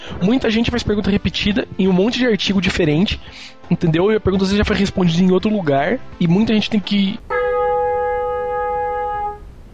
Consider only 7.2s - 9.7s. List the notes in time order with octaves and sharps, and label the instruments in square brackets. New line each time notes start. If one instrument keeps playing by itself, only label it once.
[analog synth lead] G#4 [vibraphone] B4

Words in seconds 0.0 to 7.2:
Muita gente faz pergunta repetida em um monte de artigo diferente, entendeu? E a pergunta às vezes já foi respondida em outro lugar, e muita gente tem que